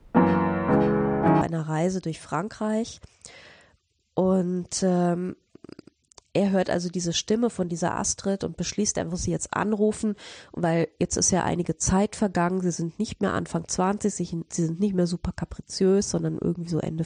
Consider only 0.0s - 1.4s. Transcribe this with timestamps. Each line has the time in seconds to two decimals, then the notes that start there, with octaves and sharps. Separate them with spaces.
0.15 F#2 E3 A#3
0.68 C#2 C#3 E3 G#3
1.23 D#3 F#3 C#4 E4 G#4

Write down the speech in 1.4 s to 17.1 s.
einer Reise durch Frankreich. Und ähm, er hört also diese Stimme von dieser Astrid und beschließt, er muss sie jetzt anrufen, weil jetzt ist ja einige Zeit vergangen. Sie sind nicht mehr Anfang 20, sie, sind nicht mehr super kapriziös, sondern irgendwie so Ende